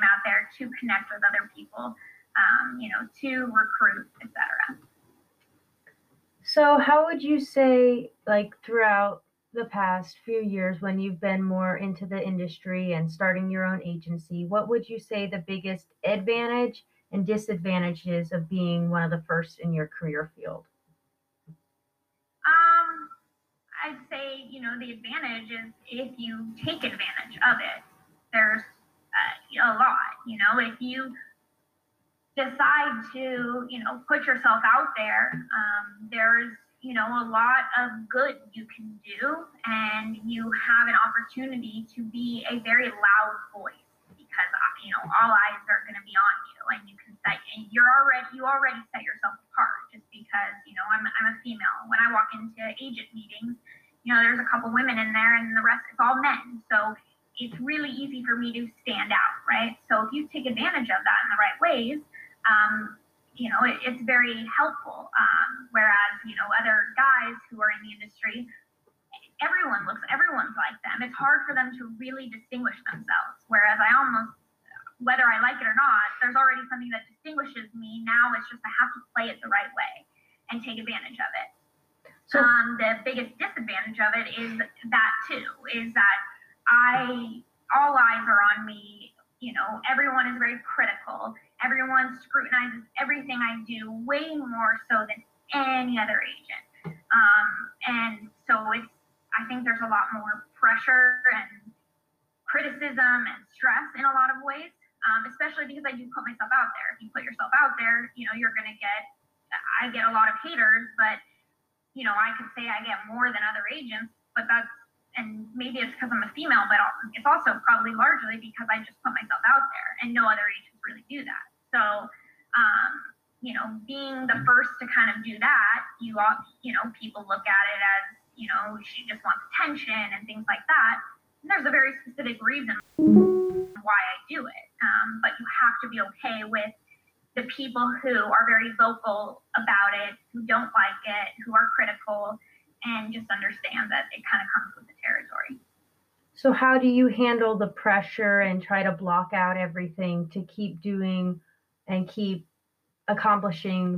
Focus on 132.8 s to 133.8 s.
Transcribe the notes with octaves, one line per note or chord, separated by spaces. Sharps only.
D#4
G#3
F#4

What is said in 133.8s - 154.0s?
why I do it. Um, but you have to be okay with the people who are very vocal about it, who don't like it, who are critical, and just understand that it kind of comes with the territory. So, how do you handle the pressure and try to block out everything to keep doing and keep accomplishing